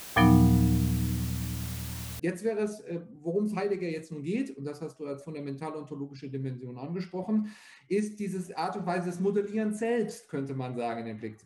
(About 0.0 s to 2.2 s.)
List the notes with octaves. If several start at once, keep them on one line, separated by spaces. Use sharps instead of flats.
D#2 A#2 F3 F#3 B3 D#4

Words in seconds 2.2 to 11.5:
Jetzt wäre es, äh, worum es Heidegger jetzt nun geht, und das hast du als fundamentale ontologische Dimension angesprochen, ist diese Art und Weise des Modellierens selbst, könnte man sagen, in den Blick zu